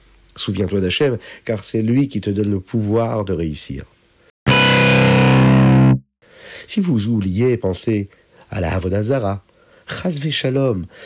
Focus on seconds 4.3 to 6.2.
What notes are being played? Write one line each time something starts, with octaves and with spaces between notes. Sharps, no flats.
C2 B4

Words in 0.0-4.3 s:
Souviens-toi d'Hachem, car c'est lui qui te donne le pouvoir de réussir.